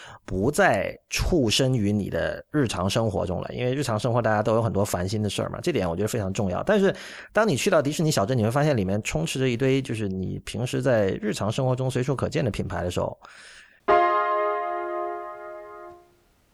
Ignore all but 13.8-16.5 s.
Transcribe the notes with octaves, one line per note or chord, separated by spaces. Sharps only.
F4 G#4 D#5 F5 C6